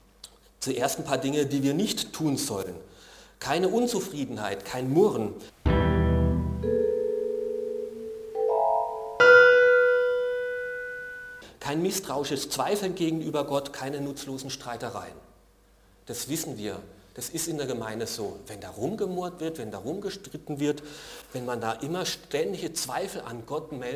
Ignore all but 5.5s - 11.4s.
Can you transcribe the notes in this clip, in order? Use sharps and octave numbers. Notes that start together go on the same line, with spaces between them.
D#2 B2 E3 G3
A#3 G#4 A4 B4
A4 B4 G5
C#5 E5 F5 G#5 A#5 B5
B4 F6